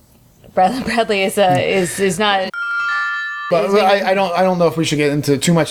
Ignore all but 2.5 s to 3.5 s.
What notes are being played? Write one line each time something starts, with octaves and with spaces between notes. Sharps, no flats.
F6
D6
F6
D6
A6